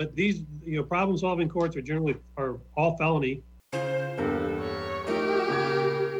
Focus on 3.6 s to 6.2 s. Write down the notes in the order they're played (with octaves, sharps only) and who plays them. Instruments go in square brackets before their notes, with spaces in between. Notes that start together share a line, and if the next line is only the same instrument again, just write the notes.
[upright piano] C#3 F4 [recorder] C5
[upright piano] E2 G2 A#3 [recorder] A4
[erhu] C#5
[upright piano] F3 A3 D#4 [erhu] G4 [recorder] A#4
[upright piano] A#2 C#3 G#6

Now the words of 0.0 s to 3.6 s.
But these, you know, problem-solving courts are generally are all felony,